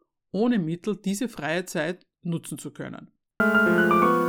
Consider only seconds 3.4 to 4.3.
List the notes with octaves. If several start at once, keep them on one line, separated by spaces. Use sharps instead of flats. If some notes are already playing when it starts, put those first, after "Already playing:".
Already playing: G#3 A3 F6
F6
F3
F#6
D6
B3 C#6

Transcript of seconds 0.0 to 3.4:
ohne Mittel diese freie Zeit nutzen zu können.